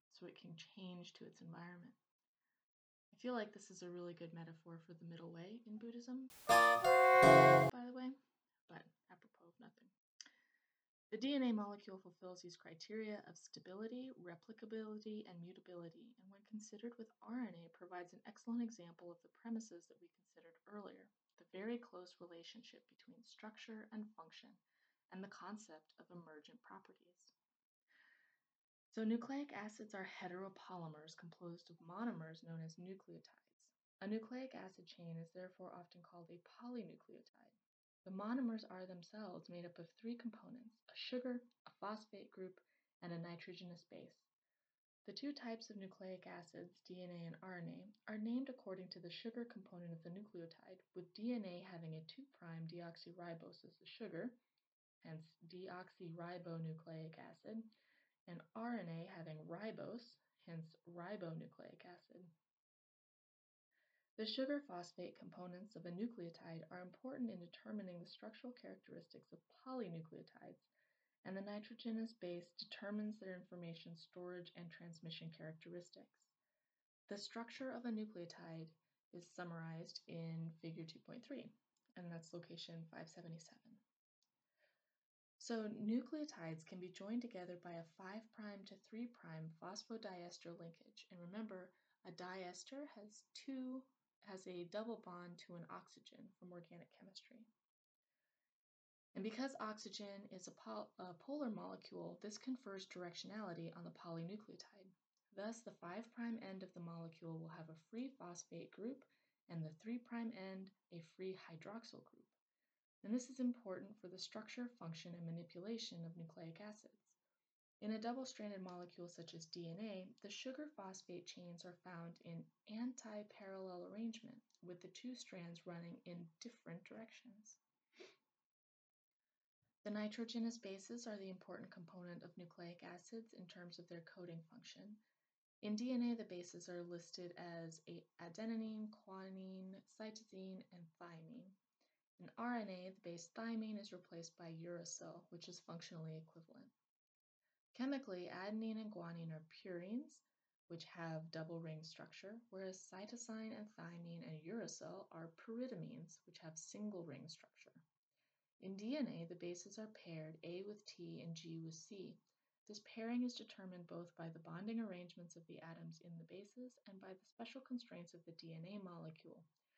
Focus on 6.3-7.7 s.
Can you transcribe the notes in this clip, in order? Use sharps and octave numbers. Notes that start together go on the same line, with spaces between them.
A#3 F4 D5 G#5 D#6
F#4 C5 F5
F#2 C#3 E3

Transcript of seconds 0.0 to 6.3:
so it can change to its environment. I feel like this is a really good metaphor for the middle way in Buddhism,